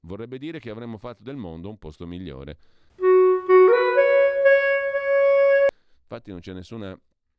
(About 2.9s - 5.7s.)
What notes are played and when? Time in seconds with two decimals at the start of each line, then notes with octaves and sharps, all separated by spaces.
3.01 F#4
3.49 F#4
3.68 A#4
3.73 B4
3.97 C#5
4.45 C#5
4.92 C#5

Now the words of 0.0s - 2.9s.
Vorrebbe dire che avremmo fatto del mondo un posto migliore.